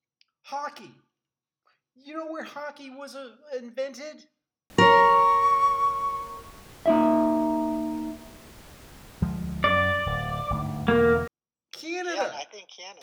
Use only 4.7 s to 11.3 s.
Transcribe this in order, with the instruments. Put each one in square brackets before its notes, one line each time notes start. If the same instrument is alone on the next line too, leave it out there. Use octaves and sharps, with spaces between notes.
[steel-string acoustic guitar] A#4 C#5 [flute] C#6
[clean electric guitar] A#3 D#4 E5
[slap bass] D2 F3 G#3
[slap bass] F#2 [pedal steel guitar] D5
[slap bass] D1
G1 D2 G#2
[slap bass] E2 B2 D3 [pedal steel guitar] A#3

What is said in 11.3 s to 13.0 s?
Canada. Yeah, I think Canada.